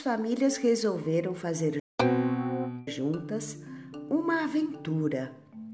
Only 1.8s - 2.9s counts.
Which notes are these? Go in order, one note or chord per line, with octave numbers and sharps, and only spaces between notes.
B2 C4 F#4 B4 C5 G5